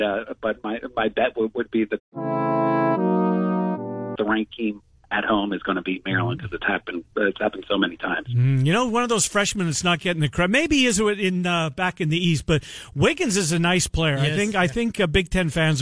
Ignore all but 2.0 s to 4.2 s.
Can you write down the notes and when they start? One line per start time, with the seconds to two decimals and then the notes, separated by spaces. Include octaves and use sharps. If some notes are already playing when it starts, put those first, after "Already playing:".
2.15 C#3 E3 A3 C4 E4
2.95 F#3 A#3 D#4
3.76 A#2 G3 B3 D4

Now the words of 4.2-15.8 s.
the ranked team at home is going to beat Maryland because it's happened. It's happened so many times. Mm, you know, one of those freshmen that's not getting the credit. Maybe he is in uh, back in the East, but Wiggins is a nice player. Yes, I think. Yeah. I think uh, Big Ten fans